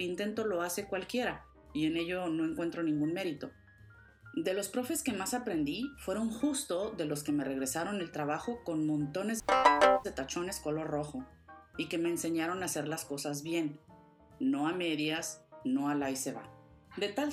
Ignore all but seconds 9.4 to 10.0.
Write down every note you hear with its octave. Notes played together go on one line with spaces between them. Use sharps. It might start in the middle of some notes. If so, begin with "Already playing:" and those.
G3 C4
D3 B5
G3 C4